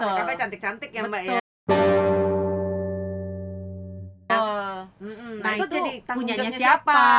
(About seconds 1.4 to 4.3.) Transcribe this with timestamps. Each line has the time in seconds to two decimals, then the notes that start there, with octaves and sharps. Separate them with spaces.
1.69 F#2 G4 D5 A5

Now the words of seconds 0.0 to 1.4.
kafe-kafe cantik-cantik ya, Mbak ya.